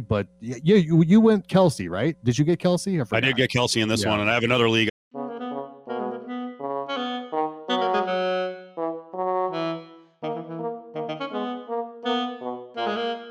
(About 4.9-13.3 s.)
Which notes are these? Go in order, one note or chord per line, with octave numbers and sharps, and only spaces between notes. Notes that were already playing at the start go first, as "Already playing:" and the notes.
C#3 B3
A#3
B3
C#3
B2 A#3
G#3
A#3
B3
C#3
C#4
B3
D#3
F#3 B3
A#3
G#3
F#3
E3
F#3
E3
D#3 A#3
E3
E3
A#3
D#3 A#3
D#3
C#4
G#3 B3
A#3
A#3 B3
B2
A#2 A#3
G#3
A#3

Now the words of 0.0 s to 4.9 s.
But y- you, you went Kelce, right? Did you get Kelce? I did get Kelce in this Yeah. one, and I have another league.